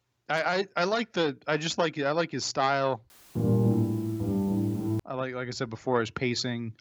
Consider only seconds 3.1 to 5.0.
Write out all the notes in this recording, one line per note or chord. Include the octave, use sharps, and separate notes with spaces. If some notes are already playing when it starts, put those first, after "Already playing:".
G2 A#2
A2
G2
A2
A2